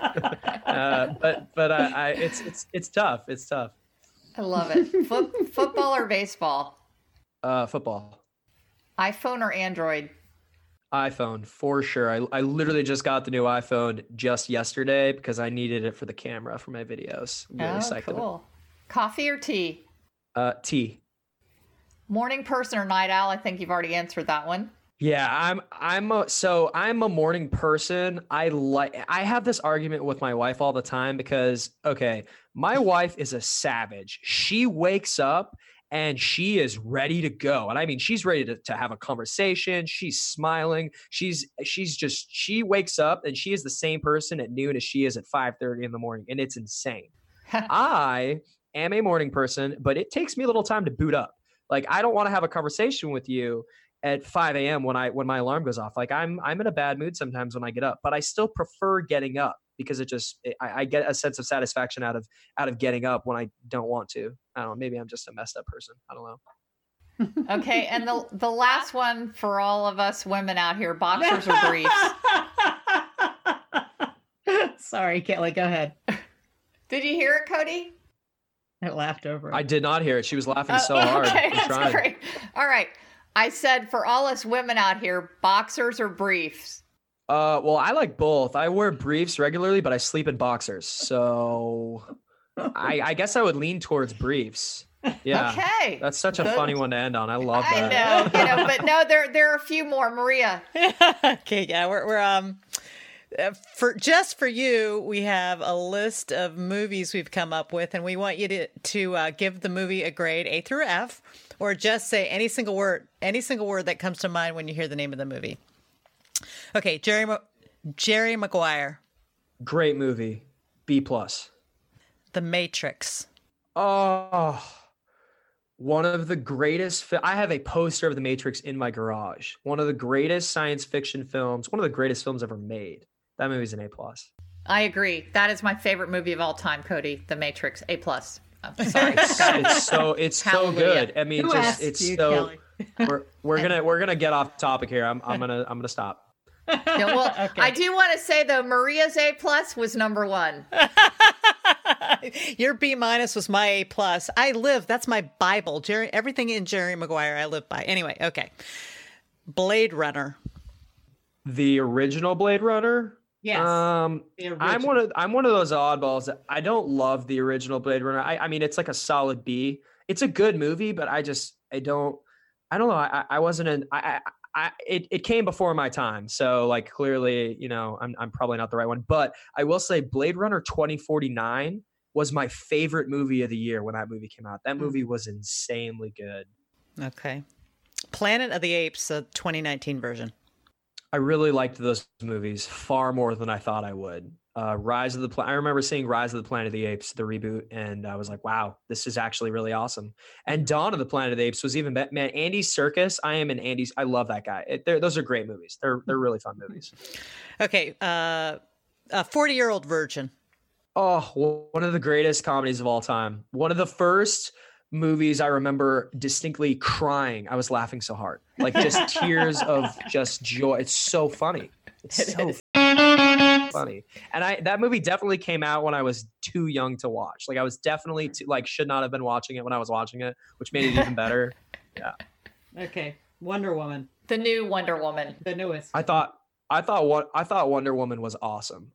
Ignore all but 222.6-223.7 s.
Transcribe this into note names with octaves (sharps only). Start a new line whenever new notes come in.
C#4
D4
C#4
C#4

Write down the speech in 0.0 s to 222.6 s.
uh, but but I, I it's it's it's tough. It's tough. I love it. Foot, football or baseball? Uh, football. iPhone or Android? iPhone for sure. I I literally just got the new iPhone just yesterday because I needed it for the camera for my videos. I'm really oh, psyched about it. cool. Coffee or tea? Uh, tea. Morning person or night owl? I think you've already answered that one. Yeah, I'm I'm a, so I'm a morning person. I like I have this argument with my wife all the time because okay, my wife is a savage. She wakes up and she is ready to go. And I mean, she's ready to, to have a conversation. She's smiling. She's she's just she wakes up and she is the same person at noon as she is at 5:30 in the morning and it's insane. I am a morning person, but it takes me a little time to boot up. Like I don't want to have a conversation with you at 5 a.m. when I when my alarm goes off. Like I'm I'm in a bad mood sometimes when I get up, but I still prefer getting up because it just it, I, I get a sense of satisfaction out of out of getting up when I don't want to. I don't know. Maybe I'm just a messed up person. I don't know. Okay, and the the last one for all of us women out here: boxers or briefs. Sorry, Kelly, go ahead. Did you hear it, Cody? I laughed over it. I did not hear it. She was laughing so Oh, hard. Okay, I'm that's trying. great. All right, I said for all us women out here: boxers or briefs. Uh, well, I like both. I wear briefs regularly, but I sleep in boxers. So I, I guess I would lean towards briefs. Yeah. Okay, That's such a Good. funny one to end on. I love I that. know, you know, but no, there there are a few more. Maria, okay, yeah, we're, we're um uh, for just for you, we have a list of movies we've come up with, and we want you to to uh, give the movie a grade A through F, or just say any single word, any single word that comes to mind when you hear the name of the movie. Okay, Jerry Ma- Jerry Maguire, Great movie. B plus. The Matrix, Oh, one of the greatest. Fi- I have a poster of The Matrix in my garage. One of the greatest science fiction films. One of the greatest films ever made. That movie's an A plus. I agree. That is my favorite movie of all time. Cody, The Matrix, A plus. I'm sorry. It's, it's so it's so good. I mean, Who just it's you, so. Kelly? We're we're gonna we're gonna get off topic here. I'm I'm gonna I'm gonna stop. Yeah, well, I do want to say though, Maria's A plus was number one. your B minus was my A plus. I live. That's my Bible. Jerry, everything in Jerry Maguire, I live by. Anyway, okay. Blade Runner. The original Blade Runner. Yes. Um, I'm one of I'm one of those oddballs that I don't love the original Blade Runner. I, I mean, it's like a solid B. It's a good movie, but I just I don't I don't know. I I wasn't in I. I I, it, it came before my time. So like clearly, you know, I'm I'm probably not the right one. But I will say Blade Runner 2049 was my favorite movie of the year when that movie came out. That movie was insanely good. Okay. Planet of the Apes, the 2019 version. I really liked those movies far more than I thought I would. Uh, Rise of the Planet. I remember seeing Rise of the Planet of the Apes, the reboot, and I was like, "Wow, this is actually really awesome." And Dawn of the Planet of the Apes was even better. Man, Andy Serkis. I am an Andy's. I love that guy. It, those are great movies. They're they're really fun movies. Okay. Uh, a 40 year old virgin. Oh, one of the greatest comedies of all time. One of the first movies I remember distinctly crying. I was laughing so hard, like just tears of just joy. It's so funny. It's It so is.